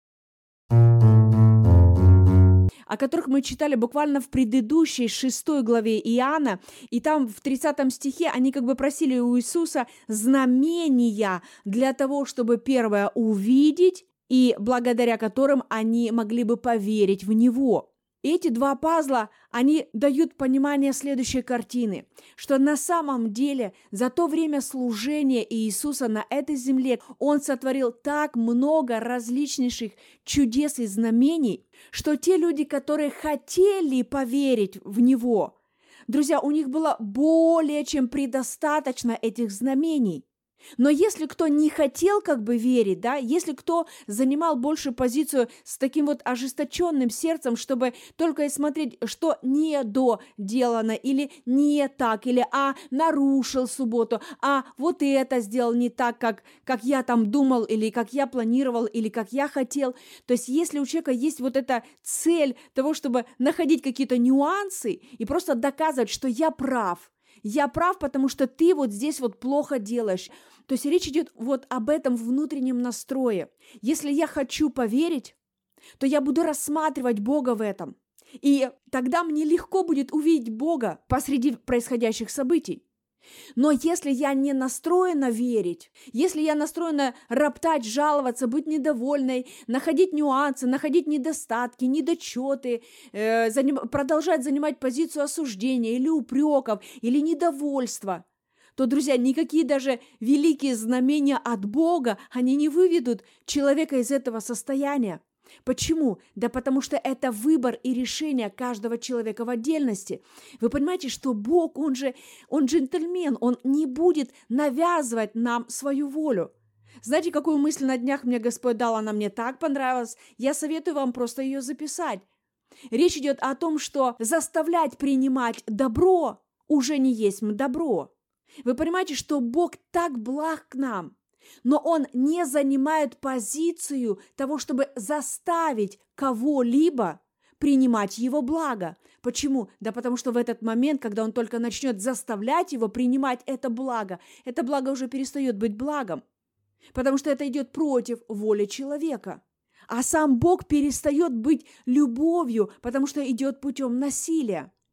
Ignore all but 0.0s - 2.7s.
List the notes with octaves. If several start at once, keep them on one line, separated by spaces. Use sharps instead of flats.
A#2
A2
A2
F2
F#2
F#2